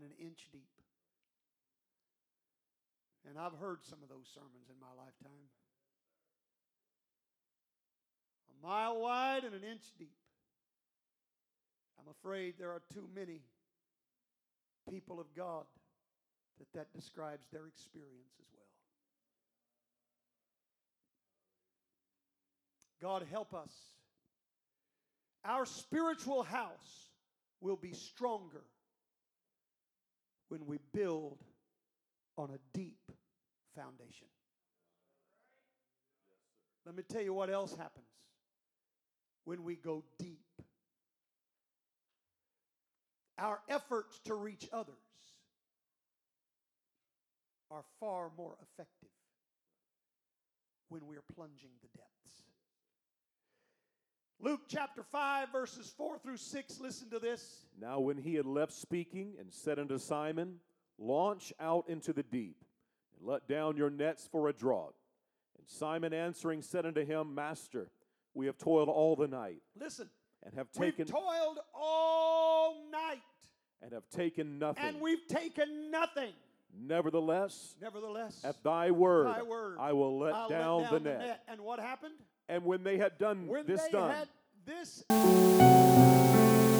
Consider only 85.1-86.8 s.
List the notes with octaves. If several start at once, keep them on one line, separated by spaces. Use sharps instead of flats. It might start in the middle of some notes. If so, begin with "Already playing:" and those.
Already playing: A3 G5
F#3
C3 F#5
C3
A3